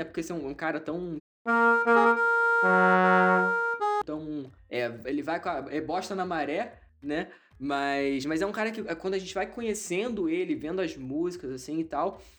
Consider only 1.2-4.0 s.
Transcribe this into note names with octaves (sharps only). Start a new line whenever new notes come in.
A#3 A#4
A#3 A#4
G#4
A#4
A#4
F#3
A#4
G#4